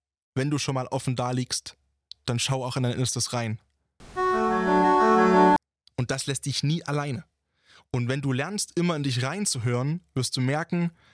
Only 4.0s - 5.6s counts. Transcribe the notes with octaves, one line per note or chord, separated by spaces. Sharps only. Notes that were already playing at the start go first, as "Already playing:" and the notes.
F#4
A3
F#3
D4
F#4
A3
F#3
D4